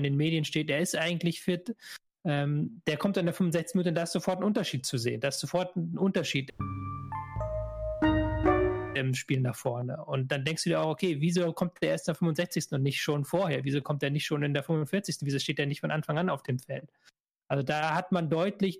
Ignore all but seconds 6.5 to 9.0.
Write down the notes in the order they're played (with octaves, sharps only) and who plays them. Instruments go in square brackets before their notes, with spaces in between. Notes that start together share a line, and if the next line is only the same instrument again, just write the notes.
[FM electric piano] G2 C#3 D6
A5 C6
A1 D#5
[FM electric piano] A#1 E2 G#2 [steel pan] D#4 A#5
[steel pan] D#4 F#4 D5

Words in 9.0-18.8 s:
im Spiel nach vorne. Und dann denkst du dir auch, okay, wieso kommt der erst in der 65. und nicht schon vorher? Wieso kommt der nicht schon in der 45.? Wieso steht der nicht von Anfang an auf dem Feld? Also da hat man deutlich